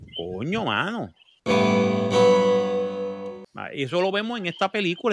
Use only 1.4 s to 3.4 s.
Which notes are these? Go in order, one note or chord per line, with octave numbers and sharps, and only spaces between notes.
A1 G2 E3 B3
G2 F#3 B3 B5